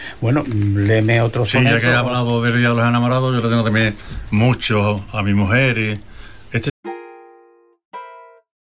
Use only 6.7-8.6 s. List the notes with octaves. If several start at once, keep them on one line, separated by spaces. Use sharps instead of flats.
F4 G#4 A#4 G5
A#4 C5 E5 B5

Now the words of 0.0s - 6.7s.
Bueno, léeme otro Sí, ya que he hablado del Día de los Enamorados, yo le tengo también mucho a mi mujer. y Este